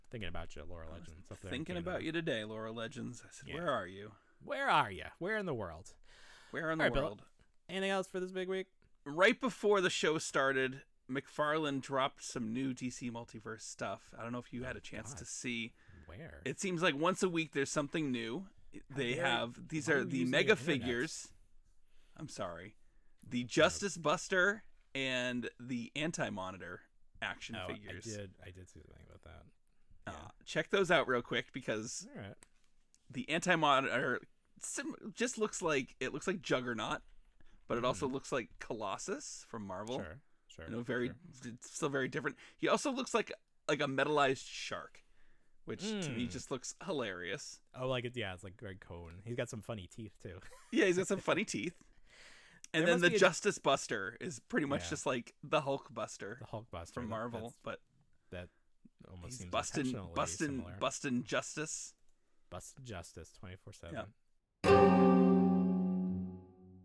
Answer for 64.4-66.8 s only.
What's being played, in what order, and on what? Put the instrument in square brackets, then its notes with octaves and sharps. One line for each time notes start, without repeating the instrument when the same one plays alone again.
[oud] F#2 C4 G4